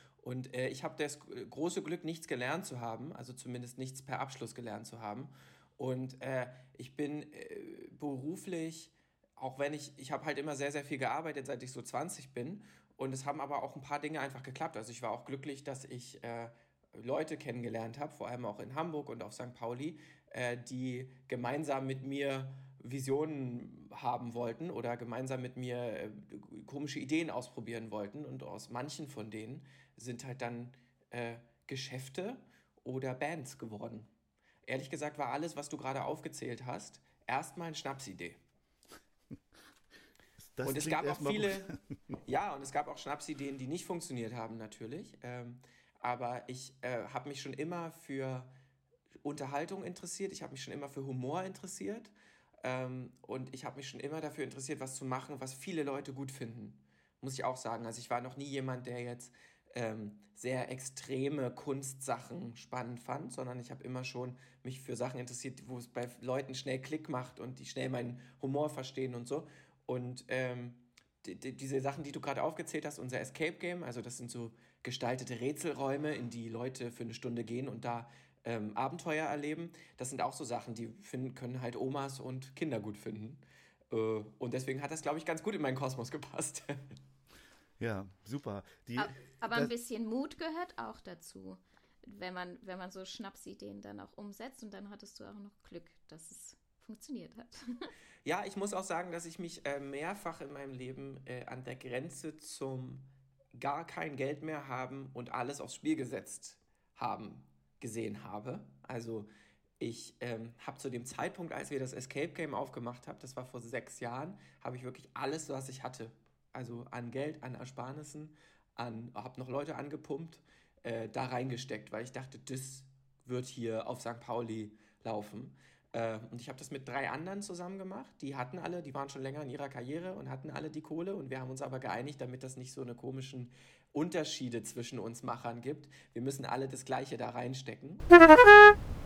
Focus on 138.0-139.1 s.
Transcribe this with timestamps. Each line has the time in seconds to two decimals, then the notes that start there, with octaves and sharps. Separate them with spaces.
138.10 F4
138.19 E4
138.28 D#4
138.36 B4
138.45 G#4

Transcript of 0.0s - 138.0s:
Und äh, ich habe das große Glück, nichts gelernt zu haben, also zumindest nichts per Abschluss gelernt zu haben. Und äh, ich bin äh, beruflich, auch wenn ich, ich habe halt immer sehr, sehr viel gearbeitet, seit ich so 20 bin. Und es haben aber auch ein paar Dinge einfach geklappt. Also ich war auch glücklich, dass ich äh, Leute kennengelernt habe, vor allem auch in Hamburg und auf St. Pauli, äh, die gemeinsam mit mir Visionen haben wollten oder gemeinsam mit mir äh, komische Ideen ausprobieren wollten. Und aus manchen von denen sind halt dann äh, Geschäfte oder Bands geworden. Ehrlich gesagt war alles, was du gerade aufgezählt hast, erstmal eine Schnapsidee. Das und es gab auch viele, ja, und es gab auch Schnapsideen, die nicht funktioniert haben, natürlich. Ähm, aber ich äh, habe mich schon immer für Unterhaltung interessiert, ich habe mich schon immer für Humor interessiert ähm, und ich habe mich schon immer dafür interessiert, was zu machen, was viele Leute gut finden. Muss ich auch sagen. Also ich war noch nie jemand, der jetzt ähm, sehr extreme Kunstsachen spannend fand, sondern ich habe immer schon mich für Sachen interessiert, wo es bei Leuten schnell Klick macht und die schnell meinen Humor verstehen und so. Und ähm, die, die, diese Sachen, die du gerade aufgezählt hast, unser Escape Game, also das sind so gestaltete Rätselräume, in die Leute für eine Stunde gehen und da ähm, Abenteuer erleben. Das sind auch so Sachen, die finden, können halt Omas und Kinder gut finden. Äh, und deswegen hat das, glaube ich, ganz gut in meinen Kosmos gepasst. Ja, super. Die, Aber ein bisschen Mut gehört auch dazu, wenn man, wenn man so Schnapsideen dann auch umsetzt und dann hattest du auch noch Glück, dass es funktioniert hat. Ja, ich muss auch sagen, dass ich mich äh, mehrfach in meinem Leben äh, an der Grenze zum gar kein Geld mehr haben und alles aufs Spiel gesetzt haben gesehen habe. Also ich ähm, habe zu dem Zeitpunkt, als wir das Escape Game aufgemacht haben, das war vor sechs Jahren, habe ich wirklich alles, was ich hatte, also an Geld, an Ersparnissen, an, habe noch Leute angepumpt, äh, da reingesteckt, weil ich dachte, das wird hier auf St. Pauli laufen. Äh, und ich habe das mit drei anderen zusammen gemacht. Die hatten alle, die waren schon länger in ihrer Karriere und hatten alle die Kohle. Und wir haben uns aber geeinigt, damit das nicht so eine komischen Unterschiede zwischen uns Machern gibt. Wir müssen alle das Gleiche da reinstecken.